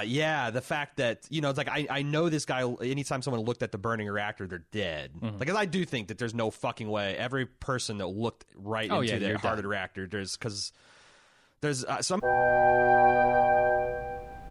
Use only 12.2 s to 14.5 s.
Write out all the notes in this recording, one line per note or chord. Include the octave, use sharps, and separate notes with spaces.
B2 G5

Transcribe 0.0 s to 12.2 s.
yeah the fact that you know it's like I, I know this guy anytime someone looked at the burning reactor they're dead. Because I do think that there's no fucking way every person that looked right Oh, into yeah, the heart of the reactor there's because there's uh, so I'm